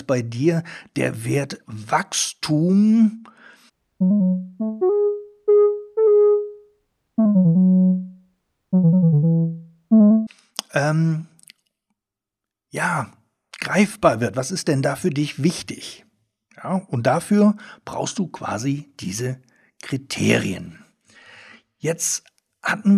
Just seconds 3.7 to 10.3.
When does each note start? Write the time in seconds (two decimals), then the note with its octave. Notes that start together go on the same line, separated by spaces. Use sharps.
4.00 F#3
4.10 G#3
4.20 F#3
4.60 A3
4.81 F#4
4.89 G#4
5.48 G#4
5.97 A4
6.07 G#4
7.18 A3
7.25 G#3
7.35 F#3
7.45 E3
7.55 F#3
8.73 F#3
8.83 E3
8.93 F#3
9.02 E3
9.12 D3
9.23 E3
9.91 A3
10.00 G#3
10.10 A3